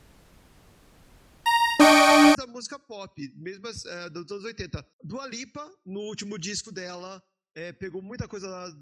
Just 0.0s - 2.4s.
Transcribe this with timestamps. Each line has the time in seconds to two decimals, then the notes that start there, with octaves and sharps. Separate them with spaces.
1.46 A#5
1.80 D4 D#5 G5 C#6 D7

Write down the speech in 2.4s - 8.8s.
da música pop, mesmo eh, dos anos 80. Dua Lipa, no último disco dela, eh, pegou muita coisa